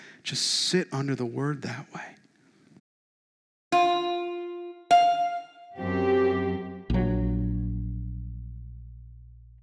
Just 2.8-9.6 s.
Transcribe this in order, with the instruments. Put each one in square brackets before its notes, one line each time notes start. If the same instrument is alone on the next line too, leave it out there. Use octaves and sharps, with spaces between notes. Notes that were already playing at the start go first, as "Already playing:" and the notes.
[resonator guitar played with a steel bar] F4
F5
[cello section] F#2 C4 G4
[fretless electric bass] A#1 F#3